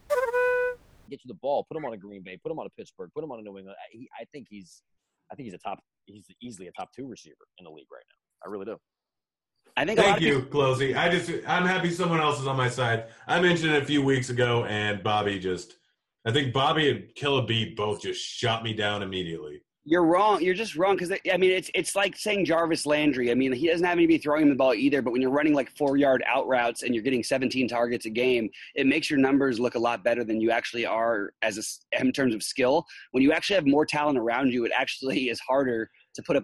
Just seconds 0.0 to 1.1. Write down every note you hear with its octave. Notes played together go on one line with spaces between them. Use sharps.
D5
B4
C5
A#4
B4